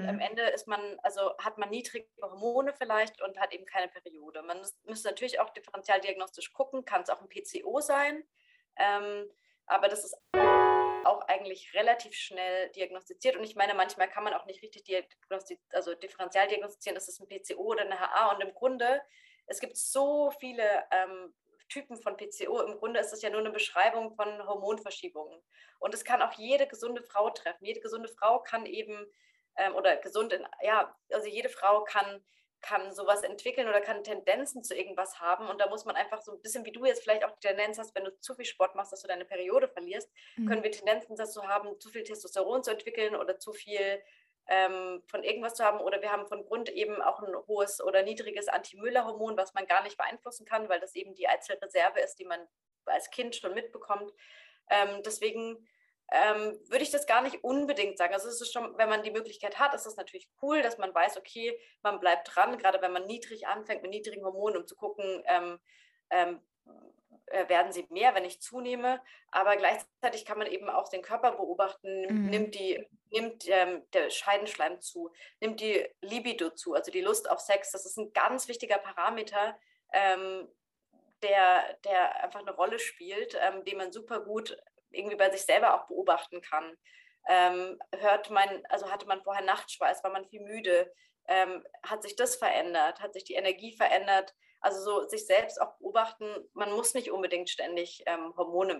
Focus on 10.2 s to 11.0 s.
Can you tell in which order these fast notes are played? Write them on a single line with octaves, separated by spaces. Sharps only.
F#4 D5 G#5 G#4 B4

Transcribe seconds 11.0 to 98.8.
auch eigentlich relativ schnell diagnostiziert und ich meine, manchmal kann man auch nicht richtig diagnostiz also differenzial diagnostizieren, ist es ein PCO oder eine HA und im Grunde es gibt so viele ähm, Typen von PCO. Im Grunde ist es ja nur eine Beschreibung von Hormonverschiebungen. Und es kann auch jede gesunde Frau treffen. Jede gesunde Frau kann eben, ähm, oder gesund, in, ja, also jede Frau kann, kann sowas entwickeln oder kann Tendenzen zu irgendwas haben. Und da muss man einfach so ein bisschen, wie du jetzt vielleicht auch die Tendenz hast, wenn du zu viel Sport machst, dass du deine Periode verlierst, mhm. können wir Tendenzen dazu haben, zu viel Testosteron zu entwickeln oder zu viel ähm, von irgendwas zu haben oder wir haben von Grund eben auch ein hohes oder niedriges Anti-Müller-Hormon, was man gar nicht beeinflussen kann, weil das eben die Eizellreserve ist, die man als Kind schon mitbekommt. Ähm, deswegen ähm, würde ich das gar nicht unbedingt sagen. Also es ist schon, wenn man die Möglichkeit hat, ist es natürlich cool, dass man weiß, okay, man bleibt dran, gerade wenn man niedrig anfängt mit niedrigen Hormonen, um zu gucken, ähm, ähm, äh, werden sie mehr, wenn ich zunehme. Aber gleichzeitig kann man eben auch den Körper beobachten, mhm. nimmt, die, nimmt ähm, der Scheidenschleim zu, nimmt die Libido zu, also die Lust auf Sex. Das ist ein ganz wichtiger Parameter, ähm, der, der einfach eine Rolle spielt, ähm, den man super gut irgendwie bei sich selber auch beobachten kann. Ähm, hört man, also hatte man vorher Nachtschweiß, war man viel müde, ähm, hat sich das verändert, hat sich die Energie verändert, also so sich selbst auch beobachten, man muss nicht unbedingt ständig ähm, Hormone